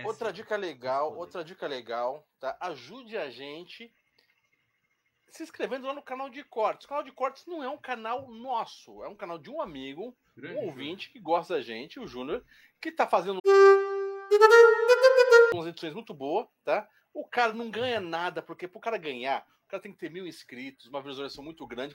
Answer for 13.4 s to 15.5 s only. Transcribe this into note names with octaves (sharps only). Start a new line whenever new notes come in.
G4
G#4
A4
A#4
B4
C5
B4
A#4